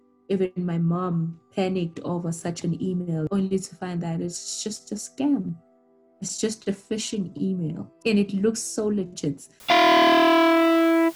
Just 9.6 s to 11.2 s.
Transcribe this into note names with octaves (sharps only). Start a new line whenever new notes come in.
E4 F5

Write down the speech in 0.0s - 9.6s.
Even my mom panicked over such an email, only to find that it's just a scam. It's just a phishing email and it looks so legit.